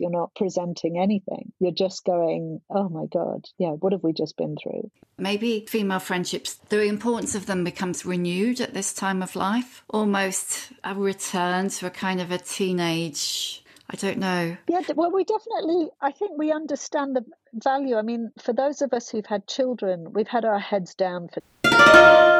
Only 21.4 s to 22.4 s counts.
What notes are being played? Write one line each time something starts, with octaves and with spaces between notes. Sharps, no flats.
F5
A#4
D5
D#5
F4